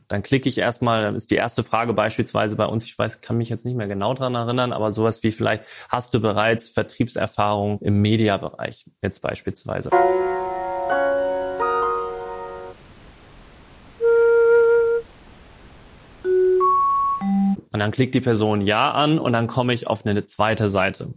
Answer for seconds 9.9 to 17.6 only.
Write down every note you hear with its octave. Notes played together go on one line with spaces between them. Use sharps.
F#3 F4 B4
C#4 F#5
A#4 D#6
C6
A#4
F#4
C#6
G3